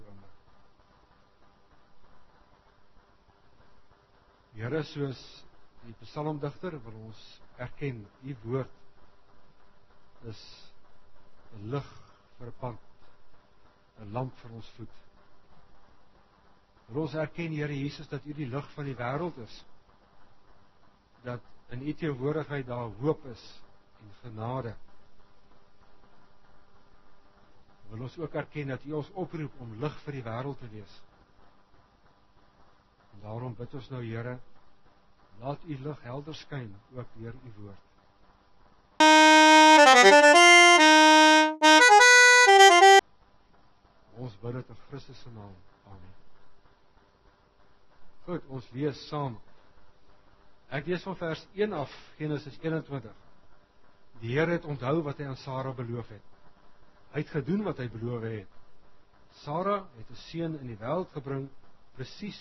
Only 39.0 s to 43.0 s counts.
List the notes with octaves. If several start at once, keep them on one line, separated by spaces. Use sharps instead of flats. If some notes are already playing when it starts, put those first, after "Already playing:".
Already playing: D#4
D4
C4
B3
G3
D4
D4
F4
D#4
D#4
B4
G#4
B4
G4
G4
F4
G4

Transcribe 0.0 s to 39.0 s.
'n oomblik. Here, soos die psalmdigter wil ons erken, u woord is 'n lig vir 'n pad 'n lamp vir ons voet. Ons erken Here Jesus dat U die lig van die wêreld is. Dat in U teenwoordigheid daar hoop is en genade. Wil ons ook erken dat U ons oproep om lig vir die wêreld te wees. En daarom bid ons nou Here, laat U lig helder skyn ook deur U woord.